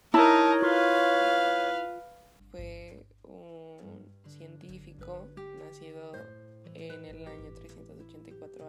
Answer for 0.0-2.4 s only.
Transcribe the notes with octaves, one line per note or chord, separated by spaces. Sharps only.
D#4 E4 A#4 C#5 A5
F4 B4 F5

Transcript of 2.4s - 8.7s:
fue un científico nacido en el año 384